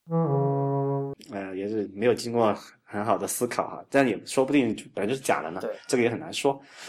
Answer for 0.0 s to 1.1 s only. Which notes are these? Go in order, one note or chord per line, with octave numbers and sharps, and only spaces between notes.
E3
C#3